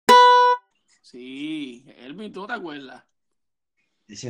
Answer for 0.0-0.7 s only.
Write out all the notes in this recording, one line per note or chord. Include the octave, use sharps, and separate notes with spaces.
B4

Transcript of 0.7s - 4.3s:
Sí, Elvin, ¿tú no te acuerdas? Dice,